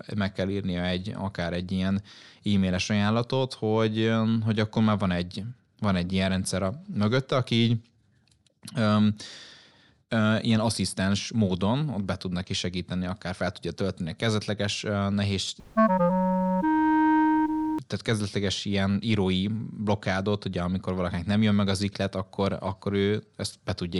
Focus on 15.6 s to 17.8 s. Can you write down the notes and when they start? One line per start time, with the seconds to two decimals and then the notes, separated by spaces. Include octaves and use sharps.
15.77 A3
15.88 F#3
15.99 F3
16.10 F#3
16.63 D#4
17.48 D#4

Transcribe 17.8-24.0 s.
tehát kezdetleges ilyen írói blokkádot, ugye amikor valakinek nem jön meg az iklet, akkor, akkor ő ezt be tudja